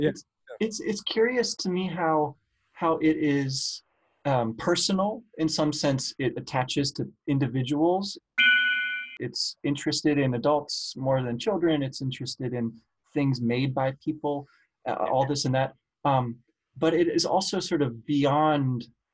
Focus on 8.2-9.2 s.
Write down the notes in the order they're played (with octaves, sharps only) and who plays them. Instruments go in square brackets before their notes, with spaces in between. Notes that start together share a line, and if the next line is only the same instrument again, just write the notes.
[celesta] F#6 C7 D7 D#7 F#7 G7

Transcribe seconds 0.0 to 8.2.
Yeah it's it's curious to me how how it is um, personal in some sense. It attaches to individuals.